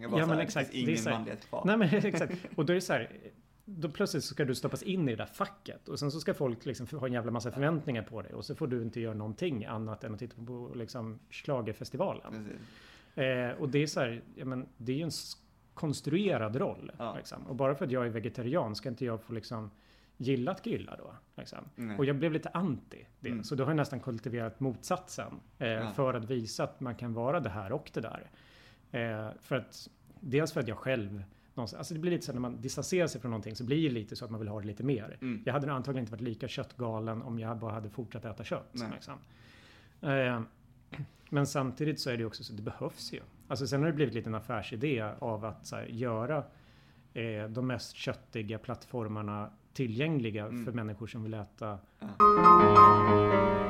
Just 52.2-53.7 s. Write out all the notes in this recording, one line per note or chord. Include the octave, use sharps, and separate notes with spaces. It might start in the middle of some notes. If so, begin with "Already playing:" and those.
Already playing: G#3 C6 D#6
F3
C6 D#6
G#2
C6 D#6
G#2
G#2
G3